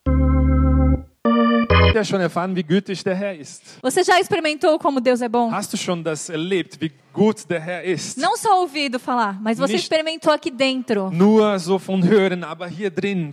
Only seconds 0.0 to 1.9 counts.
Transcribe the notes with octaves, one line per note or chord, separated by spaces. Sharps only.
D2 C4
A#3 D5
F2 G#4 B4 D5 D#5 C6